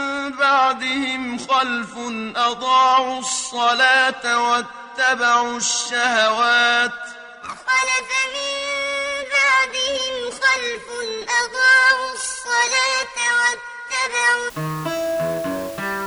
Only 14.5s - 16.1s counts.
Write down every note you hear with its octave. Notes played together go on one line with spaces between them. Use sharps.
D#3
E4
E2
F#2
G3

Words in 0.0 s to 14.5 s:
بعدهم خلف أضاعوا الصلاة واتبعوا الشهوات. خلف من خلف أضاعوا الصلاة واتبعوا